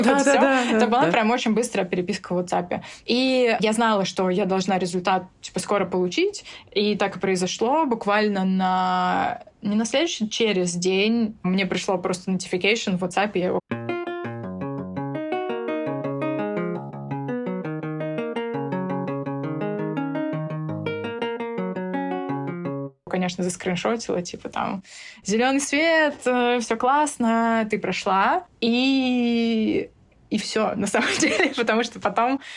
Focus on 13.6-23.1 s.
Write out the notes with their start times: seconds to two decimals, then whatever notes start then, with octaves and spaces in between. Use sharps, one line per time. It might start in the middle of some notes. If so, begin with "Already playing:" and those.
13.71 A#2
13.89 F4
14.07 F4
14.24 A#2
14.43 F#2
14.61 C#3
14.78 F#2
14.97 C#3
15.15 D#4
15.32 F#4
15.49 A#3
15.68 D#4
15.86 C#3
16.04 C#3
16.22 D#4
16.39 G#3
16.57 F3
16.75 C#2
16.93 C#2
17.11 C#3
17.28 B3
17.46 F#3
17.65 D#3
17.83 D#3
18.00 D#4
18.18 A#3
18.36 A#3
18.54 C#3
18.72 F#3
18.89 C#3
19.08 C#3
19.26 C#3
19.43 D#3
19.61 G#3
19.79 D#3
19.97 C#4
20.15 D#4
20.33 D#3
20.50 D#3
20.69 G#2
20.86 A#4
21.04 A#3
21.22 A#3
21.40 A#3
21.58 F#3
21.76 F#3
21.94 C#4
22.11 F#4
22.29 C#3
22.47 F3
22.65 C#3